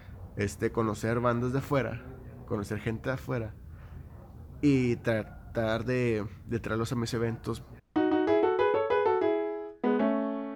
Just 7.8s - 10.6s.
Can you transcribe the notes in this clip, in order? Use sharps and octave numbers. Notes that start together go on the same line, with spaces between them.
D#4 F#4
D#4 F#4
E4 G#4
F#4 A4
G#4 B4
A4 C#5
G#4 B4
F#4 A4
E4 G#4
G#3 B3
A3 C#4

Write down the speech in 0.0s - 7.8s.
este, conocer bandas de afuera, conocer gente de afuera y tratar de, de traerlos a mis eventos